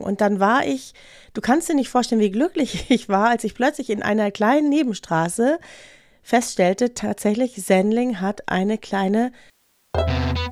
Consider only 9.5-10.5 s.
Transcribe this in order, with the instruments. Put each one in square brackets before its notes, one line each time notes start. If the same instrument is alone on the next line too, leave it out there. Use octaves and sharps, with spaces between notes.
[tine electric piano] E2 [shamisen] C5 E5
[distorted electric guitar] C3 B3
B3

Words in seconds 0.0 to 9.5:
Und dann war ich, du kannst dir nicht vorstellen, wie glücklich ich war, als ich plötzlich in einer kleinen Nebenstraße feststellte, tatsächlich Sendling hat eine kleine